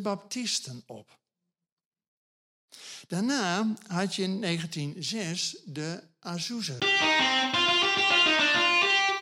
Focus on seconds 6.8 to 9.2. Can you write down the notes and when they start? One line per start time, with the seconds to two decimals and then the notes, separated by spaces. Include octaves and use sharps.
6.82 G4
7.02 D#4
7.20 C4
7.54 F4
7.69 F4
7.83 G4
7.97 G4
8.11 F4
8.26 D#4
8.40 D4
8.54 F4
8.83 G4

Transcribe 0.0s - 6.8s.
baptisten op. Daarna had je in 1906 de Azusa